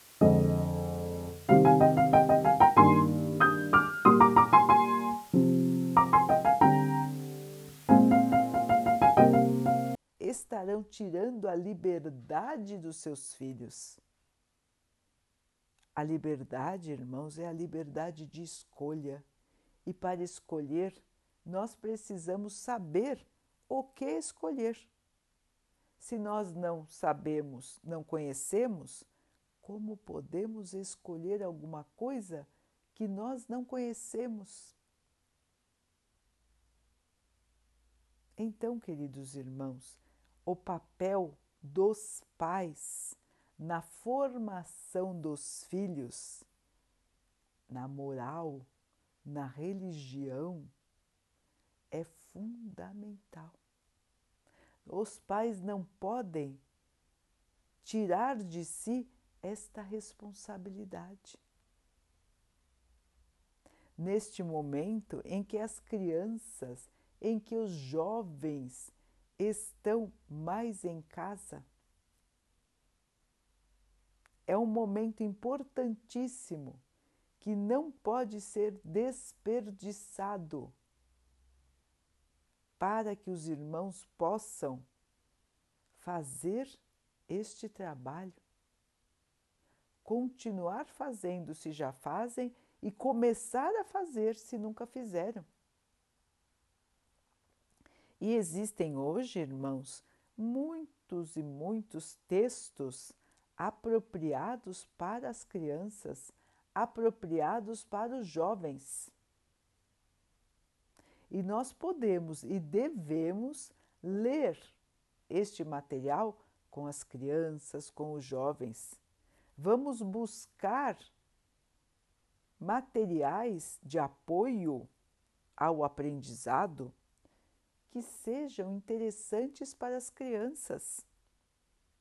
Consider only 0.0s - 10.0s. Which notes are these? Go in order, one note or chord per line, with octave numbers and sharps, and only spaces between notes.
F2 D3 G#3 D#5
C3 D#3 G3 C4 F5
F5 G#5
D#5 G5
F5
D#5 G5
D#5 G5
F5 G#5
G5 A#5
G2 D#3 A#3 G#5 C6
D#6 G6
D6 F6
A#2 G3 A#3 C6 D#6
A#5 D6
A#5 D6
G#5 C6
G#5 C6
C3 F3 C4
A#5 D6
G#5 C6
D#5 G5
F5 G#5
D3 G3 C4 G5 A#5
A#2 G#3 C4 F5 G#5
F5
F5
F5
F5
F5
F5 G#5
C3 G3 A#3 D#5 G5
F5
F5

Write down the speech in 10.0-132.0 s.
estarão tirando a liberdade dos seus filhos. A liberdade, irmãos, é a liberdade de escolha. E para escolher, nós precisamos saber o que escolher. Se nós não sabemos, não conhecemos, como podemos escolher alguma coisa que nós não conhecemos? Então, queridos irmãos, o papel dos pais na formação dos filhos, na moral, na religião, é fundamental. Os pais não podem tirar de si esta responsabilidade. Neste momento em que as crianças em que os jovens estão mais em casa. É um momento importantíssimo que não pode ser desperdiçado para que os irmãos possam fazer este trabalho, continuar fazendo se já fazem e começar a fazer se nunca fizeram. E existem hoje, irmãos, muitos e muitos textos apropriados para as crianças, apropriados para os jovens. E nós podemos e devemos ler este material com as crianças, com os jovens. Vamos buscar materiais de apoio ao aprendizado que sejam interessantes para as crianças.